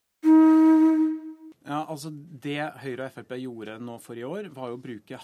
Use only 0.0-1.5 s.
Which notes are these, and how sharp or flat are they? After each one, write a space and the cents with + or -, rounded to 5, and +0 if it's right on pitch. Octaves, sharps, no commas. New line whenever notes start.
D#4 +30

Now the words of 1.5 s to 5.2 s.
Ja, altså Det Høyre og Frp gjorde nå for i år, var jo å bruke